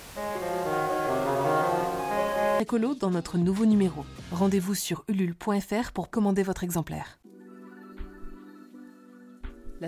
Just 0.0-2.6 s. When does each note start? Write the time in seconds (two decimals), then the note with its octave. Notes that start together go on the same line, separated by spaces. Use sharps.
0.16 G#3 C#5
0.35 F#4
0.41 F3
0.53 F#4
0.64 D#3
0.71 F#5
0.89 D#3 C#5
1.07 C3 F#4
1.25 C#3 F#4
1.38 C#3
1.44 D#3 F#5
1.62 F3 F#4
1.80 C#4
1.99 G#5
2.10 G#3
2.17 C#5
2.36 G#3 F#4